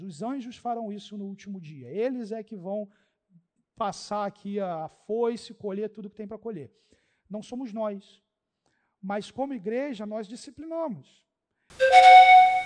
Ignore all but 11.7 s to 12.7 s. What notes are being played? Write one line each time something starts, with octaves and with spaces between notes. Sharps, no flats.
C5
F#5
F#5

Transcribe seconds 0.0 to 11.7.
Os anjos farão isso no último dia. Eles é que vão passar aqui a foice, colher tudo que tem para colher. Não somos nós. Mas como igreja, nós disciplinamos.